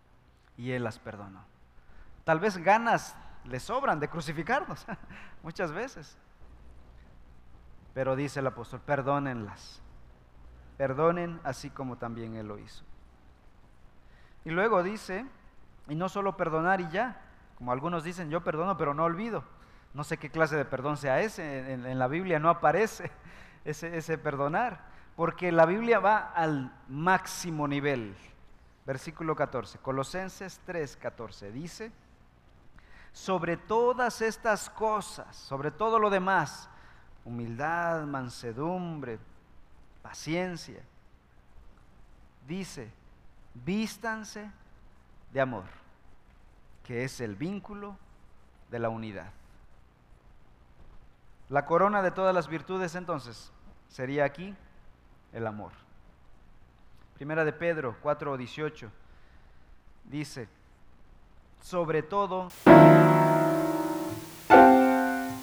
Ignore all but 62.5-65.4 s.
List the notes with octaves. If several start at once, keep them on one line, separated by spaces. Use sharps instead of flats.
D#3 F3 F#3 A#3 D4 E4
C4 G4 F5 F#5 A5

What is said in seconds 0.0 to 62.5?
Y Él las perdonó. Tal vez ganas le sobran de crucificarnos, muchas veces. Pero dice el apóstol, perdónenlas. Perdonen así como también Él lo hizo. Y luego dice, y no solo perdonar y ya, como algunos dicen, yo perdono pero no olvido. No sé qué clase de perdón sea ese, en, la Biblia no aparece ese, ese perdonar, porque la Biblia va al máximo nivel. Versículo 14, Colosenses 3, 14, dice, sobre todas estas cosas, sobre todo lo demás, humildad, mansedumbre, paciencia, dice, vístanse de amor, que es el vínculo de la unidad. La corona de todas las virtudes entonces sería aquí el amor. Primera de Pedro 4:18 dice, sobre todo,